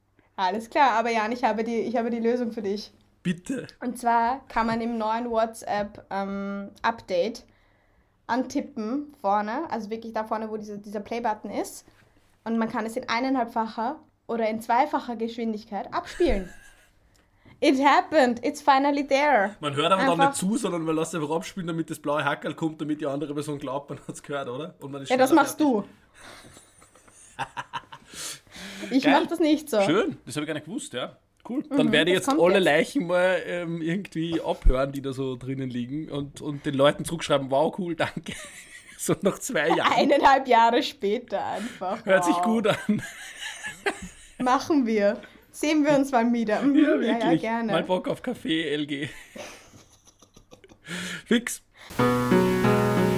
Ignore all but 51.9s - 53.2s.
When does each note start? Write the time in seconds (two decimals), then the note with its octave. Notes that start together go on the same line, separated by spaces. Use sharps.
51.99 B2 B3
52.31 F#3
52.64 B2 G#3
52.97 F#3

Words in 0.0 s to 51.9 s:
Alles klar, aber Jan, ich habe die, ich habe die Lösung für dich. Bitte. Und zwar kann man im neuen WhatsApp-Update ähm, antippen vorne, also wirklich da vorne, wo diese, dieser Play-Button ist. Und man kann es in eineinhalbfacher oder in zweifacher Geschwindigkeit abspielen. It happened, it's finally there. Man hört aber einfach, dann nicht zu, sondern man lässt einfach abspielen, damit das blaue Hackerl kommt, damit die andere Person glaubt, man hat es gehört, oder? ja, das machst fertig. du. ich mach das nicht so. Schön, das habe ich gar nicht gewusst, ja. Cool. Dann mhm, werde ich jetzt alle jetzt. Leichen mal ähm, irgendwie abhören, die da so drinnen liegen und, und den Leuten zurückschreiben, wow, cool, danke. so nach zwei Jahren. Eineinhalb Jahre später einfach. Hört wow. sich gut an. Machen wir. Sehen wir uns mal wieder. Mhm, ja, wirklich. Ja, ja, gerne. Mal Bock auf Kaffee, LG. Fix.